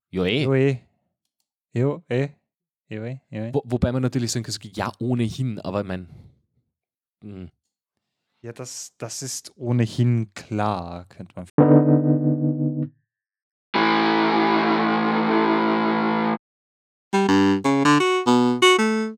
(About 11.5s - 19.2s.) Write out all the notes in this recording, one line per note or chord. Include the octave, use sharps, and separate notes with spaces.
D3 B3 D#4
A2 E3
G3
G2
C#3
D3
F#4
B2
F#4
A3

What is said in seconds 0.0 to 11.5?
Ja, eh. Jo, eh. Jo, eh. Jo, eh. Jo, eh. Wo, wobei man natürlich sagen kann, ja, ohnehin, aber ich meine. Ja, das, das ist ohnehin klar, könnte man.